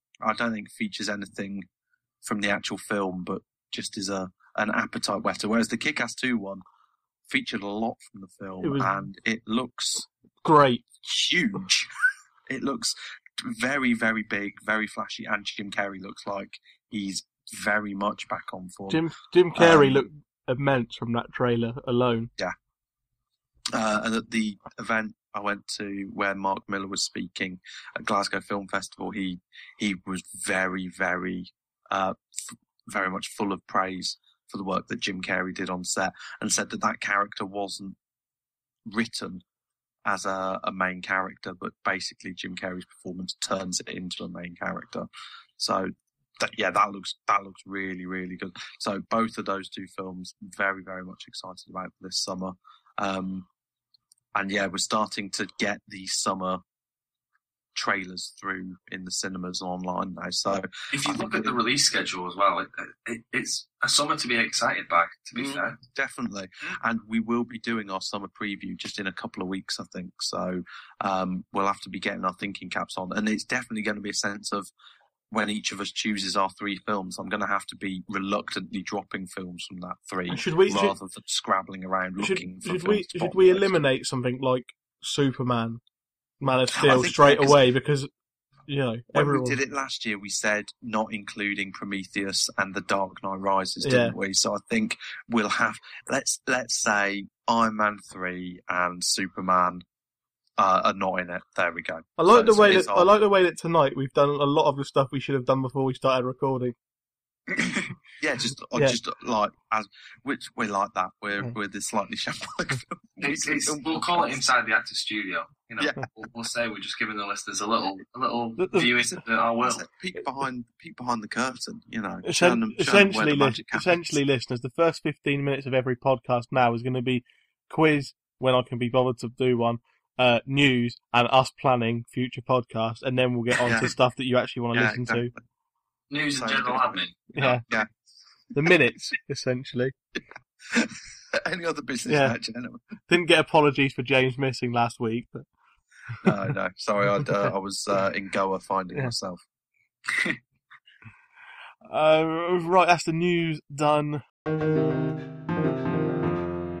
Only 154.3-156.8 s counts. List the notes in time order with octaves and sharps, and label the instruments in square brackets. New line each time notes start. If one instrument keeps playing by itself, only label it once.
[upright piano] D#3
D#3
C3
D#3
F3
D#3
C3
F3
D#3
D#3
F2 F3